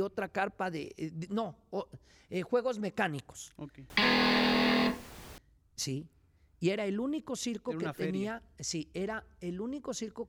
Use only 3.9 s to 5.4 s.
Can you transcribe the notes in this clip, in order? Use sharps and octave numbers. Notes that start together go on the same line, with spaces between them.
G#3 B3